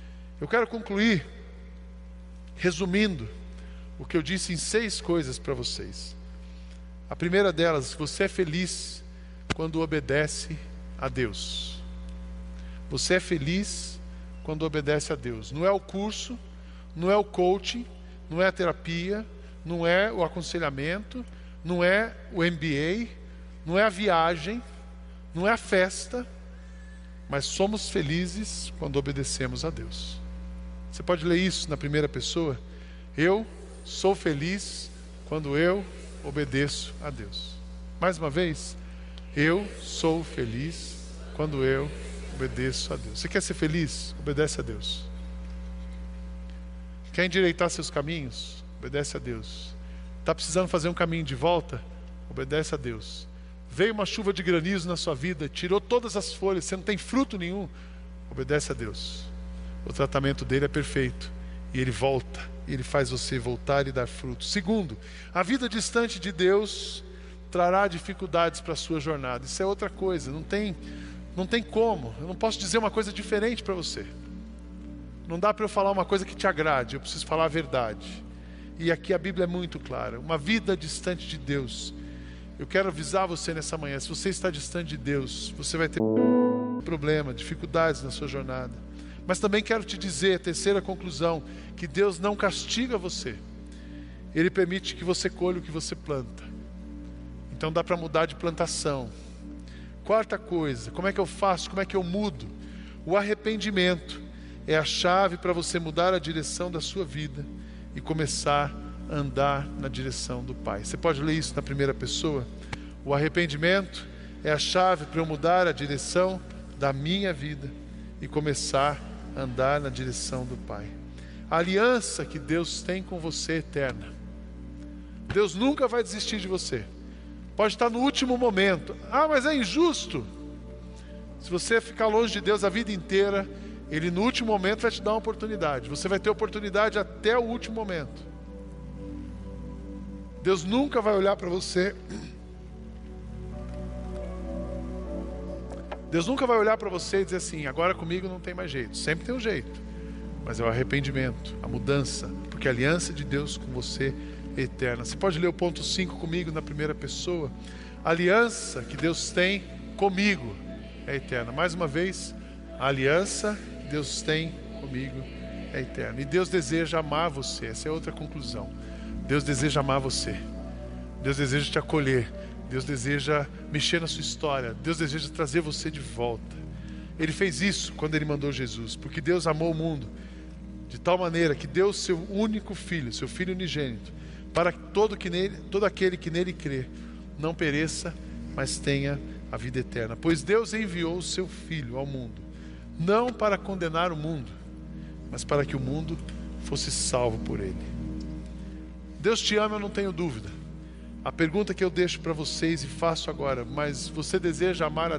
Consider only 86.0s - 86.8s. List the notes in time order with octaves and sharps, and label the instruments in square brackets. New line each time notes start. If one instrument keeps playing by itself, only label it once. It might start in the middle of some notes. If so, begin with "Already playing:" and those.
Already playing: [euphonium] A2
[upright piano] B3